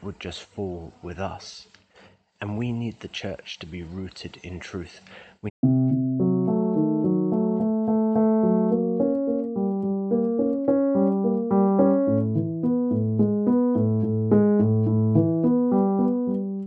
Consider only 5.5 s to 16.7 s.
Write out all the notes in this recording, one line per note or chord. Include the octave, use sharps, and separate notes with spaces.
C3
C3
F#3
A3
D#3
F#3
A3
A3
A3
A3
F#3
A#3
C#4
A#3
G3
G3
A#3
C#4
C#4
G3
A#3
G3
C#4
A2
E3
B3
A2
G#3
B3
A2
A2
G#3
A2
A2
E3
B3
G3
B3
G3